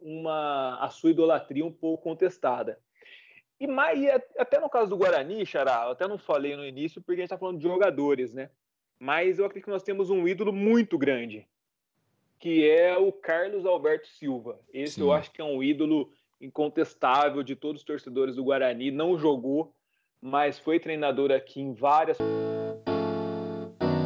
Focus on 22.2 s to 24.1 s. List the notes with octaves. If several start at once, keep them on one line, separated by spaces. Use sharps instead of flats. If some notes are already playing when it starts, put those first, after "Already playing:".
Already playing: A2 E3 A3 C#4
G#2 F3 A3 C#4
F#2 D#3 F#3 B3 D4